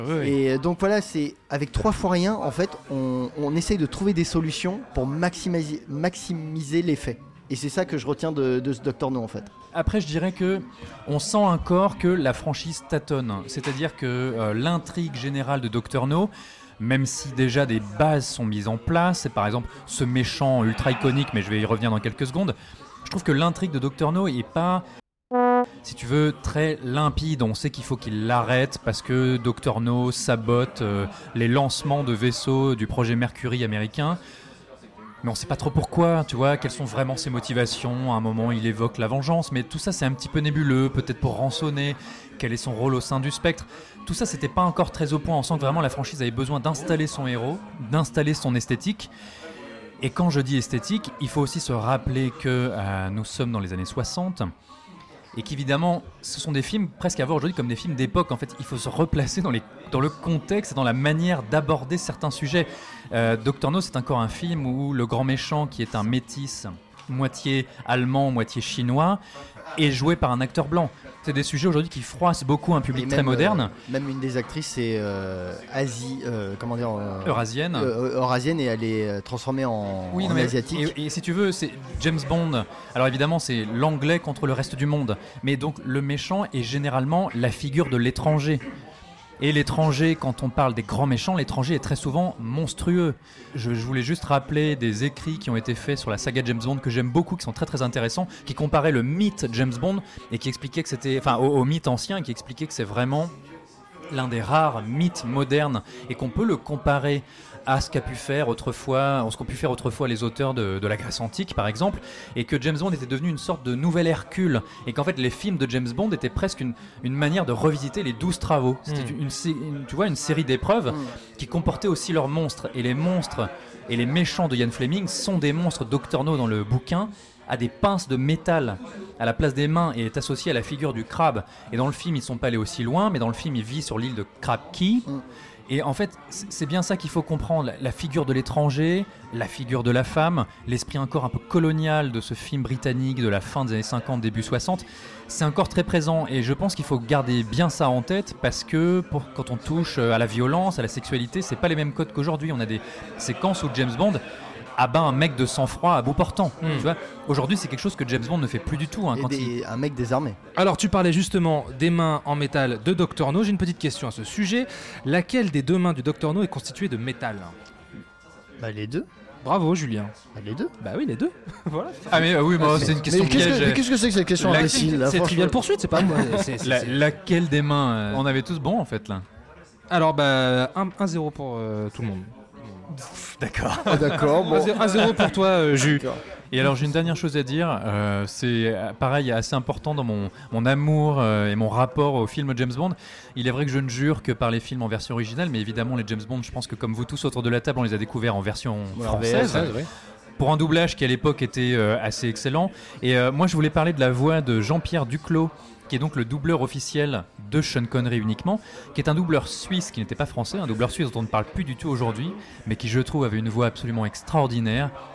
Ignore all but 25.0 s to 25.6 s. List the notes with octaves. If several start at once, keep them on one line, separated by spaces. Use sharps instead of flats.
B3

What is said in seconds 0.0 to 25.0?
oui, oui. Et donc voilà, c'est avec trois fois rien, en fait, on, on essaye de trouver des solutions pour maximiser, maximiser l'effet. Et c'est ça que je retiens de, de ce Doctor No en fait. Après, je dirais que on sent encore que la franchise tâtonne. C'est-à-dire que euh, l'intrigue générale de Dr. No, même si déjà des bases sont mises en place, c'est par exemple ce méchant ultra iconique, mais je vais y revenir dans quelques secondes, je trouve que l'intrigue de Dr. No est pas,